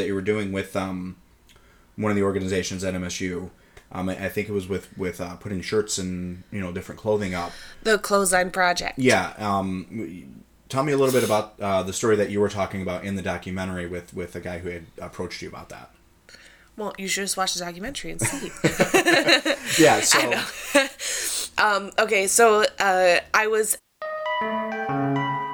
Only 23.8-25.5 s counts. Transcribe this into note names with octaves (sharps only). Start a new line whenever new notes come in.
D#5
B5
A3
G5
C#3
B5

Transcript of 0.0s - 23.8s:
that you were doing with um, one of the organizations at MSU um, I, I, think it was with with uh, putting shirts and you know different clothing up. The clothesline project. Yeah. Um, tell me a little bit about uh, the story that you were talking about in the documentary with with a guy who had approached you about that. Well, you should just watch the documentary and see. yeah. So. Um, okay, so uh, I was